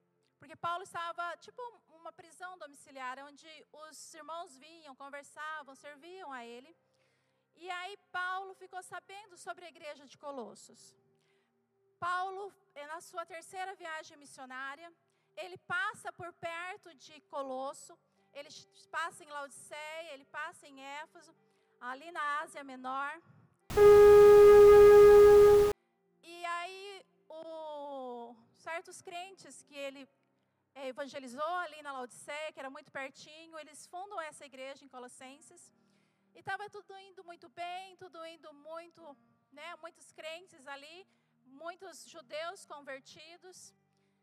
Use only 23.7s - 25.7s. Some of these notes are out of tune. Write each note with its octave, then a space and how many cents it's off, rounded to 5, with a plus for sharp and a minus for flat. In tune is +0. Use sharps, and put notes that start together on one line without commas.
G#4 -10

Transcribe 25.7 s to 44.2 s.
E aí, o, certos crentes que ele é, evangelizou ali na Laodiceia, que era muito pertinho, eles fundam essa igreja em Colossenses. E estava tudo indo muito bem, tudo indo muito né, muitos crentes ali, muitos judeus convertidos.